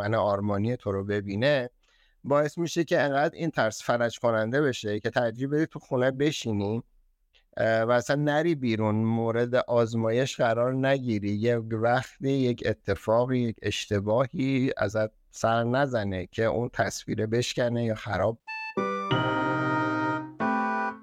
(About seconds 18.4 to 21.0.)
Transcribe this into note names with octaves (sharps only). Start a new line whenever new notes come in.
A5
G3 B4 D6
A#1 C3 D#4 A#4 D#5 F#7
A3 C4 G4 B4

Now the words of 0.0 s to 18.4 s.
من آرمانی تو رو ببینه باعث میشه که انقدر این ترس فرج کننده بشه که ترجیح بدی تو خونه بشینی و اصلا نری بیرون مورد آزمایش قرار نگیری. یک وقتی یک اتفاقی یک اشتباهی ازت سر نزنه که اون تصویر بشکنه یا خراب